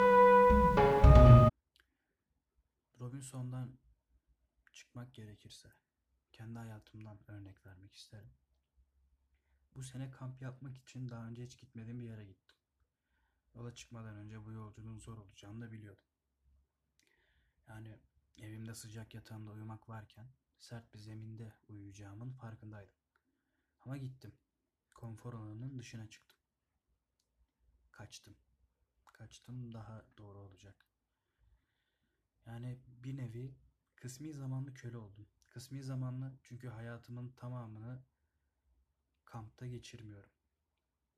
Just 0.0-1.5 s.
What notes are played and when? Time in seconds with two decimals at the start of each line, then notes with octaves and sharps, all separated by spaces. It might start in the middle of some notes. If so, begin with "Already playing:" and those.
Already playing: G3 B4
0.50 G#3
0.69 B2
0.77 C#3
1.04 C#3 D#5
1.15 B2
1.25 A#2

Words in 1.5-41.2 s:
Robinson'dan çıkmak gerekirse kendi hayatımdan örnek vermek isterim. Bu sene kamp yapmak için daha önce hiç gitmediğim bir yere gittim. Yola çıkmadan önce bu yolculuğun zor olacağını da biliyordum. Yani evimde sıcak yatağımda uyumak varken sert bir zeminde uyuyacağımın farkındaydım. Ama gittim konfor alanının dışına çıktım. Kaçtım. Kaçtım daha doğru olacak. Yani bir nevi kısmi zamanlı köle oldum. Kısmi zamanlı çünkü hayatımın tamamını kampta geçirmiyorum.